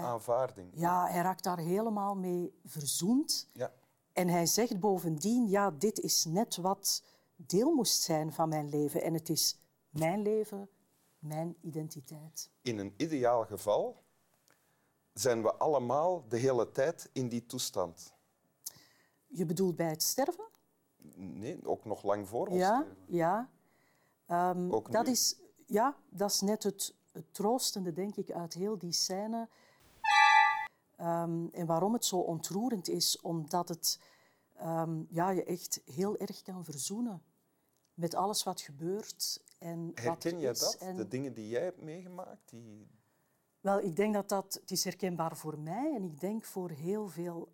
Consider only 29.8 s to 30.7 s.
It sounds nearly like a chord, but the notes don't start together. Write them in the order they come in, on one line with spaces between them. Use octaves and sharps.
A5 G#5 B6 D6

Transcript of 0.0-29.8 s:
aanvaarding. Ja, hij raakt daar helemaal mee verzoend. Ja. En hij zegt bovendien, ja, dit is net wat deel moest zijn van mijn leven. En het is mijn leven, mijn identiteit. In een ideaal geval zijn we allemaal de hele tijd in die toestand. Je bedoelt bij het sterven? Nee, ook nog lang voor ons ja, sterven. Ja, um, ook dat nu. is, ja, dat is net het, het troostende, denk ik, uit heel die scène.